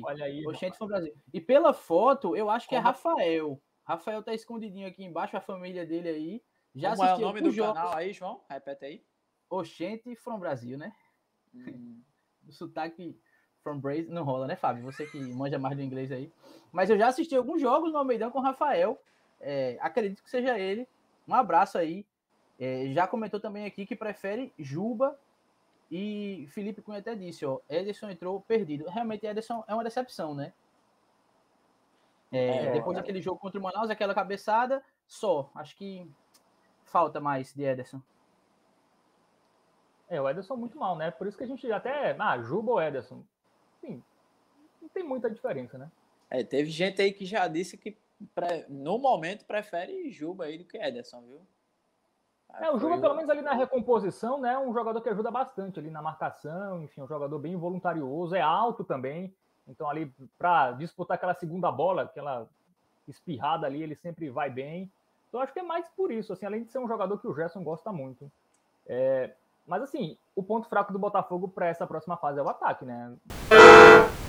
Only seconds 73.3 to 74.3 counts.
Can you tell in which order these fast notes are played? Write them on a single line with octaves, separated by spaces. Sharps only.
A3 D#3 G2 A#2 E3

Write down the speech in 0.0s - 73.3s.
Olha aí. Oxente foi Brasil. E pela foto, eu acho que é Como... é Rafael. Rafael tá escondidinho aqui embaixo, a família dele aí. Já Como é o nome do jogos... canal aí, João? Repete aí. Oxente from Brasil, né? Hum. o sotaque from Brasil não rola, né, Fábio? Você que manja mais do inglês aí. Mas eu já assisti alguns jogos no Almeidão com o Rafael. É, acredito que seja ele. Um abraço aí. É, já comentou também aqui que prefere Juba e Felipe Cunha até disse, ó, Ederson entrou perdido. Realmente Ederson é uma decepção, né? É, é, depois é. daquele jogo contra o Manaus, aquela cabeçada, só. Acho que falta mais de Ederson. É, o Ederson muito mal, né? Por isso que a gente até. Ah, Juba ou Ederson? Sim, não tem muita diferença, né? É, teve gente aí que já disse que no momento prefere Juba aí do que Ederson, viu? É, o Juba, pelo menos ali na recomposição, né? Um jogador que ajuda bastante ali na marcação, enfim, um jogador bem voluntarioso, é alto também. Então, ali, para disputar aquela segunda bola, aquela espirrada ali, ele sempre vai bem. Então, acho que é mais por isso, assim, além de ser um jogador que o Gerson gosta muito. É, mas, assim, o ponto fraco do Botafogo para essa próxima fase é o ataque, né?